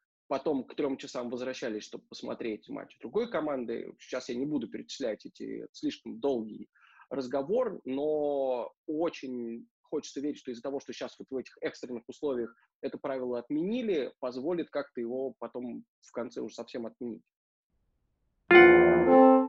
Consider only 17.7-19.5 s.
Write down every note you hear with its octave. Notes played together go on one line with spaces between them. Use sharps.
A#1 E2 F4 F#5
C4 A4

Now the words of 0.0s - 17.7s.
потом к трем часам возвращались, чтобы посмотреть матч другой команды. Сейчас я не буду перечислять эти слишком долгий разговор, но очень хочется верить, что из-за того, что сейчас вот в этих экстренных условиях это правило отменили, позволит как-то его потом в конце уже совсем отменить.